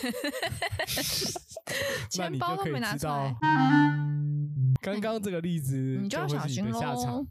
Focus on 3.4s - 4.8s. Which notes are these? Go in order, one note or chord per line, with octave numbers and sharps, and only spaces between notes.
D3 D#4
C4
D4
C3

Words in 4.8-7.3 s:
刚刚这个例子，你就要小心喽。